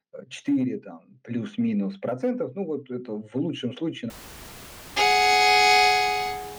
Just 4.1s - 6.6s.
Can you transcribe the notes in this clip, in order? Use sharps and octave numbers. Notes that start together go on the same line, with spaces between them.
G#4 F#5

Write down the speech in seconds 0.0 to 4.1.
4 там, плюс-минус процентов, ну, вот это в лучшем случае,